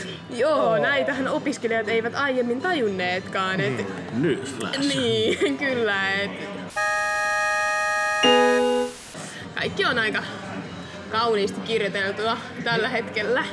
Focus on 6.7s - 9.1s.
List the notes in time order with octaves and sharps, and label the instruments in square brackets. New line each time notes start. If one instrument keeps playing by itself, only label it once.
[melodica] D#5 G#5
[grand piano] B3 G#4 F7